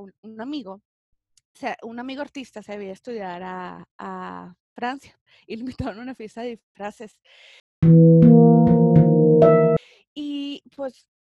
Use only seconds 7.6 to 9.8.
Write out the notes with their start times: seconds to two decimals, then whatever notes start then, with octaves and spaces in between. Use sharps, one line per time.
7.83 E3
8.22 A#3
8.67 F3
8.96 D#3
9.42 E5